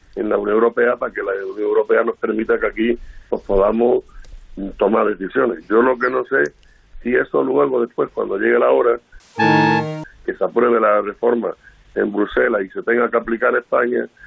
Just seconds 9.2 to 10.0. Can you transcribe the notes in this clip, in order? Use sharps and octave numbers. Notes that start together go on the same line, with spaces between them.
A2 D#3 A#4 G#5 A5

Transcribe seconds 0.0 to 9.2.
en la Unión Europea para que la Unión Europea nos permita que aquí pues, podamos tomar decisiones. Yo lo que no sé si eso luego después cuando llegue la hora